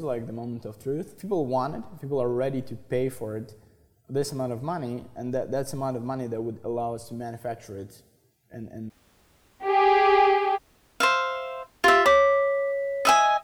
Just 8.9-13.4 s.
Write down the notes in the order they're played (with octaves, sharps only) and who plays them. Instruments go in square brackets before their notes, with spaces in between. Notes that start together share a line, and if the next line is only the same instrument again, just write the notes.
[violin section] G4 G#4
[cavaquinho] C5 E5 F5
[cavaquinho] F4 E5 [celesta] G4 F5 C6
[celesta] C#5 B6 [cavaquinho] D6
[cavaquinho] D#5 E5 G#5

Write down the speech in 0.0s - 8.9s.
is like the moment of truth. People want it. People are ready to pay for it, this amount of money, and that that's amount of money that would allow us to manufacture it in, in